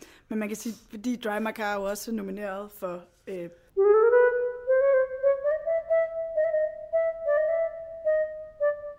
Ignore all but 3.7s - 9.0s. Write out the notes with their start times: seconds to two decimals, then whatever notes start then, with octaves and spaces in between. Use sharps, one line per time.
3.77 G4
3.85 G#4
3.94 A4
4.03 A#4
4.11 B4
4.68 C5
4.81 C#5
4.94 C5
5.23 C#5
5.44 D5
5.51 D#5
5.65 E5
5.90 E5
6.36 D#5
6.44 E5
6.52 D#5
6.93 E5
7.26 D5
7.38 D#5
7.49 E5
8.05 D#5
8.60 D5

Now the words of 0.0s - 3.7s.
men man kan sige, fordi Drive My Car er jo også nomineret for øh,